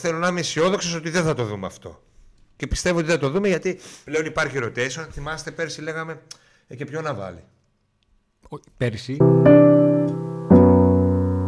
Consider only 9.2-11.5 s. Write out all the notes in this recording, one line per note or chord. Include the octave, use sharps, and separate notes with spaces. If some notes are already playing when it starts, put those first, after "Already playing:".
Already playing: C3 E3
D4 D5
F#2 F#3 B3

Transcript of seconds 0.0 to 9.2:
Θέλω να είμαι αισιόδοξος ότι δεν θα το δούμε αυτό. Και πιστεύω ότι θα το δούμε γιατί πλέον υπάρχει rotation. Θυμάστε πέρσι λέγαμε ε, και ποιο να βάλει. Ο- Πέρυσι.